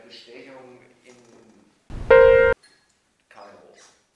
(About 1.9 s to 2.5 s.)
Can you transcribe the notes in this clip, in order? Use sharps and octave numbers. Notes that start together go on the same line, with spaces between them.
A#4 C5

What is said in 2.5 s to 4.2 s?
Kairo.